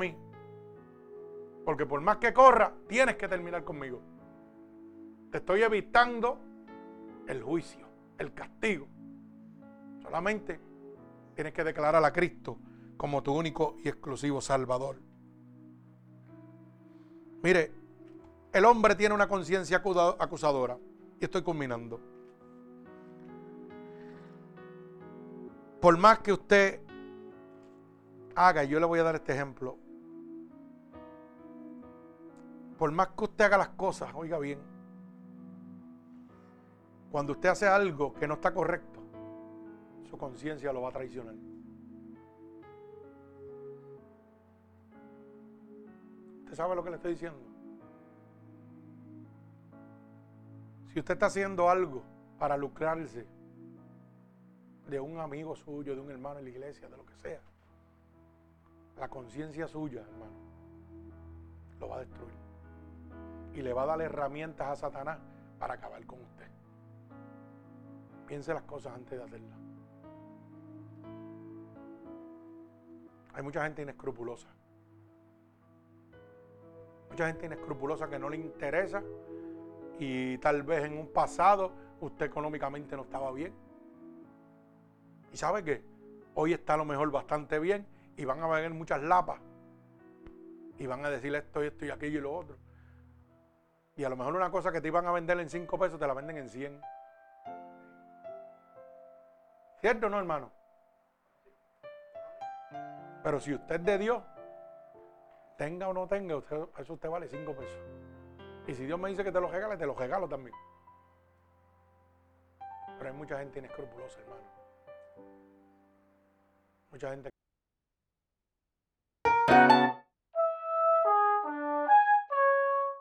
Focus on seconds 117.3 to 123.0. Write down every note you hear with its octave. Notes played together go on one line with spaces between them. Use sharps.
A#4
C#3 B3 D#4 F#4 F#5
A5
E5
G#4
D4
G#5
C#5